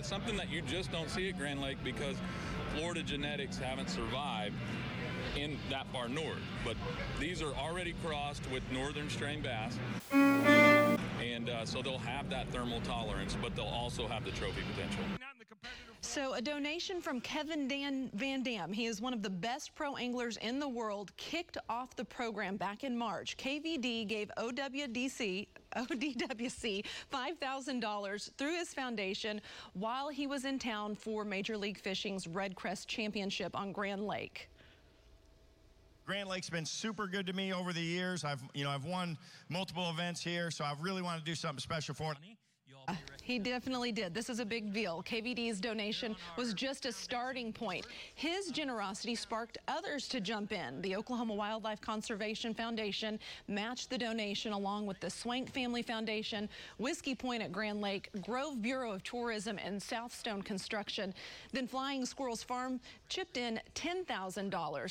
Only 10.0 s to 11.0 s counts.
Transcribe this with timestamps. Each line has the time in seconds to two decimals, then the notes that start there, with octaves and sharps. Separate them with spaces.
10.11 A#2 F#3 A#3 C#4 D#4 G4
10.44 D4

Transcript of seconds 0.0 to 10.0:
Something that you just don't see at Grand Lake because Florida genetics haven't survived in that far north. But these are already crossed with northern strain bass,